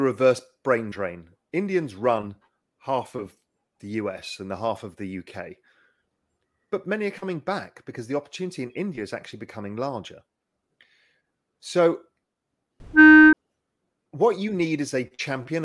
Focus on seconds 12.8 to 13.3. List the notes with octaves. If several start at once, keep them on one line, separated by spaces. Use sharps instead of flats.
D#4